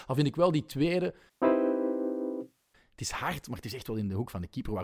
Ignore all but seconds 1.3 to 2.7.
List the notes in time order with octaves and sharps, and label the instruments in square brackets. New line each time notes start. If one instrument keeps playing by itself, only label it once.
[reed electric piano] C4 D#4 E4 G4 B4 C5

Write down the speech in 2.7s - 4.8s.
Het is hard, maar het is echt wel in de hoek van de keeper, waar